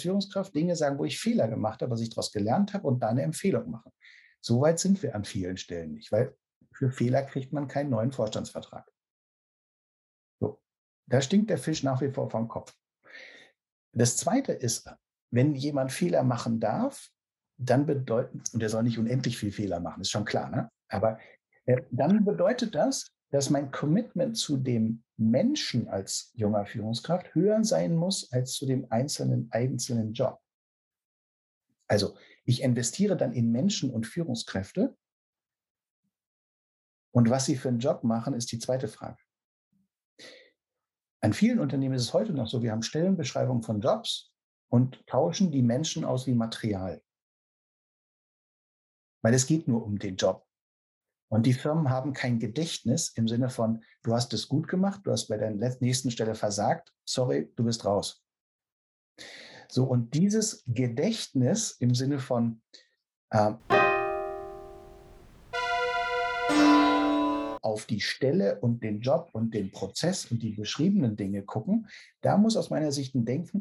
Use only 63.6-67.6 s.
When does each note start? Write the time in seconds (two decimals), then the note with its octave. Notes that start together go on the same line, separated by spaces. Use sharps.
63.70 F4 G4 D#5
65.53 B4 F5
66.49 A2 D4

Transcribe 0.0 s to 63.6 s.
Führungskraft Dinge sagen, wo ich Fehler gemacht habe, was ich daraus gelernt habe und da eine Empfehlung machen. So weit sind wir an vielen Stellen nicht, weil für Fehler kriegt man keinen neuen Vorstandsvertrag. So. Da stinkt der Fisch nach wie vor vom Kopf. Das zweite ist, wenn jemand Fehler machen darf, dann bedeutet, und er soll nicht unendlich viel Fehler machen, ist schon klar, ne? Aber dann bedeutet das, dass mein Commitment zu dem Menschen als junger Führungskraft höher sein muss als zu dem einzelnen, einzelnen Job. Also ich investiere dann in Menschen und Führungskräfte. Und was sie für einen Job machen, ist die zweite Frage. An vielen Unternehmen ist es heute noch so, wir haben Stellenbeschreibungen von Jobs und tauschen die Menschen aus wie Material. Weil es geht nur um den Job. Und die Firmen haben kein Gedächtnis im Sinne von, du hast es gut gemacht, du hast bei der nächsten Stelle versagt, sorry, du bist raus. So, und dieses Gedächtnis im Sinne von ähm,